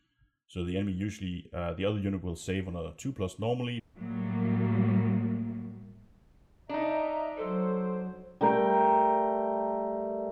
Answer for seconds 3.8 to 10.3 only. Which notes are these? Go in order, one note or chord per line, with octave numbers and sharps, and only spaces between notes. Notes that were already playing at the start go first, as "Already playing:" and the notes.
A2 F#3 G3 A#3
D4 D#4 D#5 E5 A#5
F#3 A4 C5
G3 A3 A#4 G5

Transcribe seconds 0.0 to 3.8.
So the enemy usually, uh, the other unit will save on a 2 plus normally,